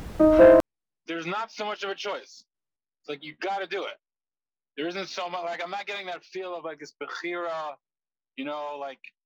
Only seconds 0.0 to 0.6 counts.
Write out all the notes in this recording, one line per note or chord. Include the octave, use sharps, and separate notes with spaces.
D#4
E4 C5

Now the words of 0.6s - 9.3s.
there's not so much of a choice. It's like you got to do it. There isn't so much. Like I'm not getting that feel of like this bechira, you know, like